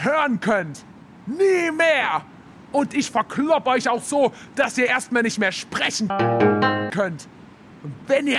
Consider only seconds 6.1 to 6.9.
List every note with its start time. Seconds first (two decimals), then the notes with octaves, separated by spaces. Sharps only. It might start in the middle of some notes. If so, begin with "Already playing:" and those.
Already playing: G3
6.19 A#2
6.40 G#2
6.62 C4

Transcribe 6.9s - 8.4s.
könnt. Und wenn ihr